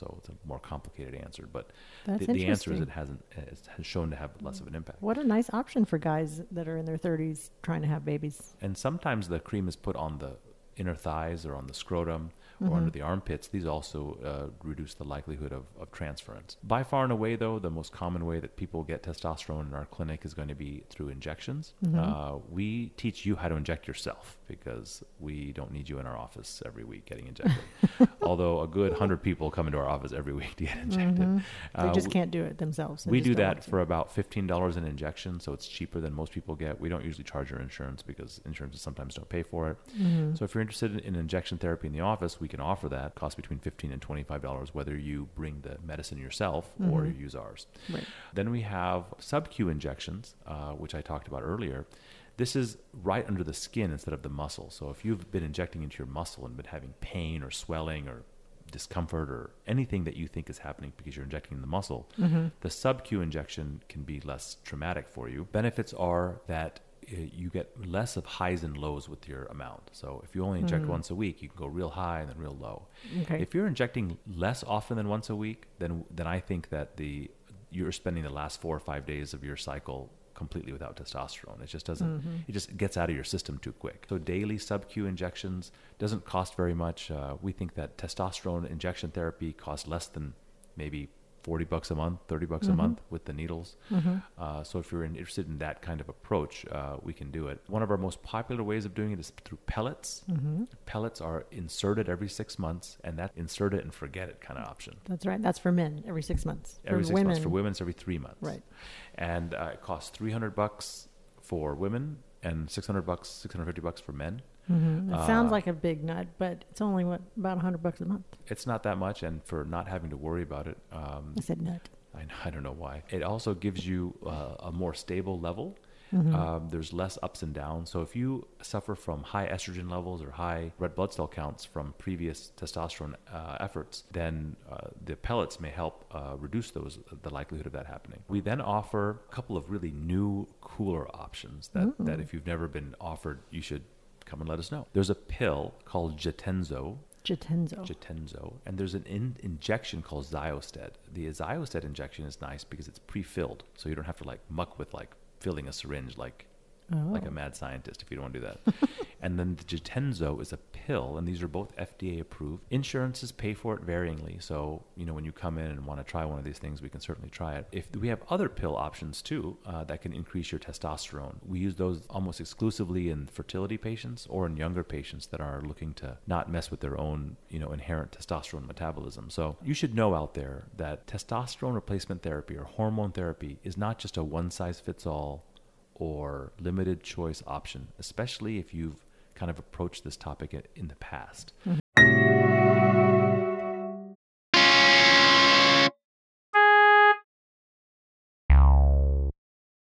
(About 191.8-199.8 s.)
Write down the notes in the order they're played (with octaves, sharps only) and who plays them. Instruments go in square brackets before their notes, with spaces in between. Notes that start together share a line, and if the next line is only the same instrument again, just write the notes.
[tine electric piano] A2 C3 [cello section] G3 F#4 E5 [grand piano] A#6
[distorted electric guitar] C#4 F4
[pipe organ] G#4
[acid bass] C#2